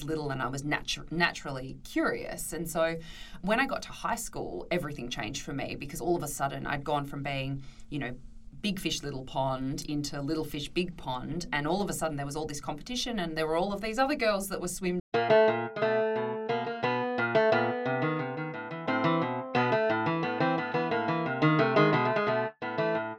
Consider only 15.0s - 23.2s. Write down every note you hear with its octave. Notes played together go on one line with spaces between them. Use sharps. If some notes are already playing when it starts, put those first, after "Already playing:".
A#2 A#3
A3
A#2
G#3
B2 A3
B2
B2 A#3
A#3
B2 B3
A#2
A3
A#2 B3
C3
D#3
C3
D#3
A2
E3
A2 C4
E3
B2
B2 B3
A3
A2
E3
A2 B3
E3 C4
A2 B3
E3 B3
A2 A#3
E3
C3
D#3
C3 A3
D#3 G#3
B2 G#3
A3
G#3
B2 A3
A2 B3
E3 A3
A2